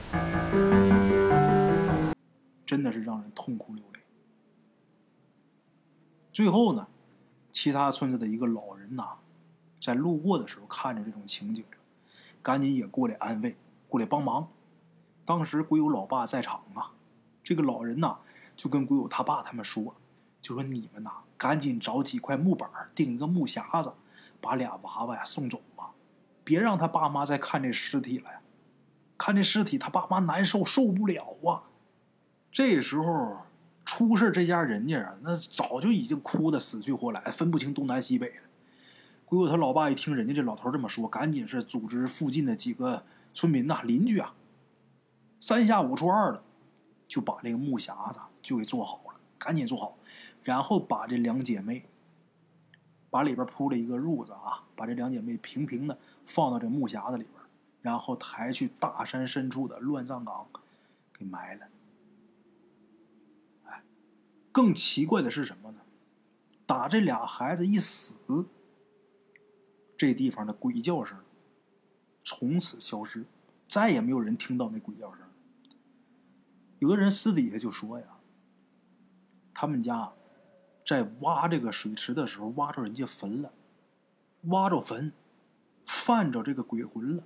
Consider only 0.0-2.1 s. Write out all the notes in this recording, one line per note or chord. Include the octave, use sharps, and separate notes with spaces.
A1
A1
G3
G2
G2
G3
D3
G3
E3
G#1